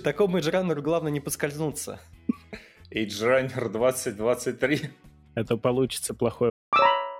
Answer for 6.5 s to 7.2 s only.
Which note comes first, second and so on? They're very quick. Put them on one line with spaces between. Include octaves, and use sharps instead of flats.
D6 E6 C#5 A#5 B5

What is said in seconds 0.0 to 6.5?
такому эджранеру главное не поскользнуться. Age Runner 2023. Это получится плохой